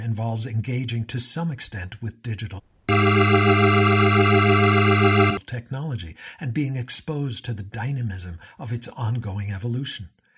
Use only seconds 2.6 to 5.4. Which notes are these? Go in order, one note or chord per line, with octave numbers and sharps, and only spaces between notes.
G#2 G4 F5 E6